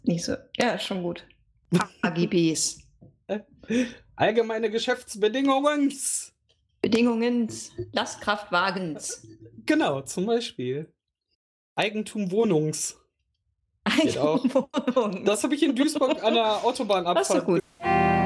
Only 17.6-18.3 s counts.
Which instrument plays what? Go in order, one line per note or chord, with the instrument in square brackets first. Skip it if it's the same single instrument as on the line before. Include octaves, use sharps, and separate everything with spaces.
[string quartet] E2 B2 G3 F4 G4